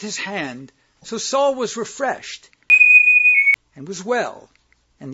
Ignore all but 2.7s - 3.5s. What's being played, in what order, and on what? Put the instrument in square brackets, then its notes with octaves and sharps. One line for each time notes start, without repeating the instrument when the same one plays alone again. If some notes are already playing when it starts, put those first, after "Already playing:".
Already playing: [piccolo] D#7
C#7